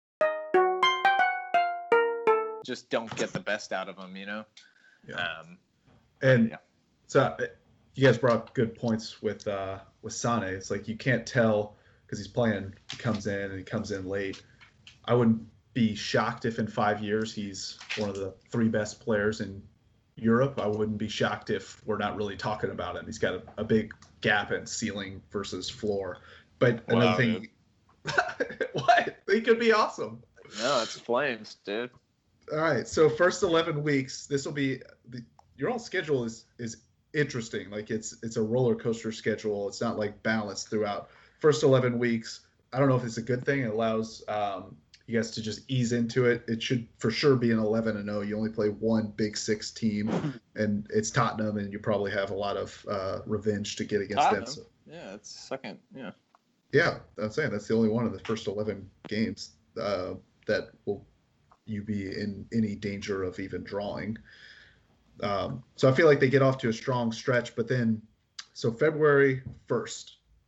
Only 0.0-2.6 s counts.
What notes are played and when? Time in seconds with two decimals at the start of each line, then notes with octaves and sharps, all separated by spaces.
0.21 D#5
0.54 F#4
0.83 C6
1.05 G5
1.19 F#5
1.54 F5
1.92 A#4
2.27 A4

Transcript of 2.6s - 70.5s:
just don't get the best out of them, you know. Yeah. Um, And yeah. so you guys brought up good points with uh, with Sane. It's like you can't tell because he's playing. He comes in and he comes in late. I wouldn't be shocked if in five years he's one of the three best players in Europe. I wouldn't be shocked if we're not really talking about him. He's got a, a big gap in ceiling versus floor. But Wow, another thing, what he could be awesome. no, it's flames, dude. All right. So first eleven weeks, this will be the, your own schedule is is interesting. Like it's it's a roller coaster schedule. It's not like balanced throughout. First eleven weeks. I don't know if it's a good thing. It allows um, you guys to just ease into it. It should for sure be an eleven and zero. You only play one Big Six team, and it's Tottenham, and you probably have a lot of uh, revenge to get against Tottenham? them. So, Yeah, it's second. Yeah. yeah, I'm saying that's the only one of the first eleven games uh, that will you be in any danger of even drawing. Um, so I feel like they get off to a strong stretch, but then so February first,